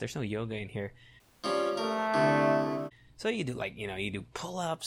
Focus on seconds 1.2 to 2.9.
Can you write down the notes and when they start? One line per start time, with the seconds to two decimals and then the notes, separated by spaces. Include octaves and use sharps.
1.44 F3 G3 C#4
1.77 A3 A#4
2.14 C2 D3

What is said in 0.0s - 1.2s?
there's no yoga in here.